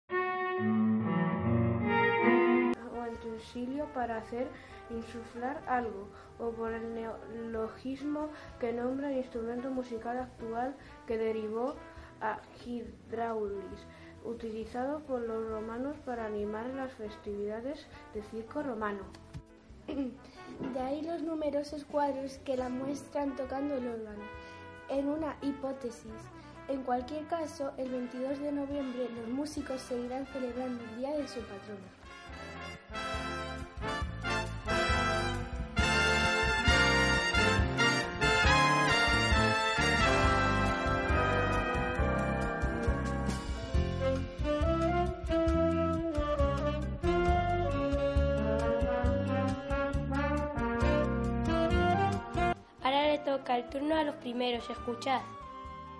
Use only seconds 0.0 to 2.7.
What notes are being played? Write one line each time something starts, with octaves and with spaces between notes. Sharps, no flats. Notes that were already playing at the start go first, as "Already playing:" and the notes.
F#4
A2
E3 F#3
F#2 A#2
G#4 A#4
B3 F4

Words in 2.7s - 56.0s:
utensilio para hacer insuflar algo, o por el neologismo que nombra el instrumento musical actual que derivó a hidraulis utilizado por los romanos para animar las festividades de circo romano. De ahí los numerosos cuadros que la muestran tocando el órgano. En una hipótesis, en cualquier caso, el 22 de noviembre los músicos seguirán celebrando el día de su patrona. Toca el turno a los primeros, escuchad.